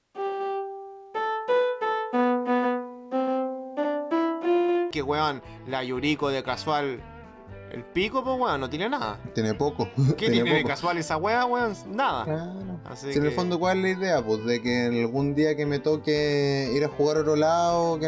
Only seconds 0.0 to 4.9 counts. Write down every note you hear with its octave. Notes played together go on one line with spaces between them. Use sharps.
G4
A4
B4
A4
B3
B3
C4
D4
E4
F4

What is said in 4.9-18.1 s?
que, weón, la Yuriko de casual. El pico, pues, weón, no tiene nada. Tiene poco. ¿Qué tiene de casual esa weá, weón? Nada. Claro. Así Si en el fondo, ¿cuál es la idea? Pues de que algún día que me toque ir a jugar a otro lado, que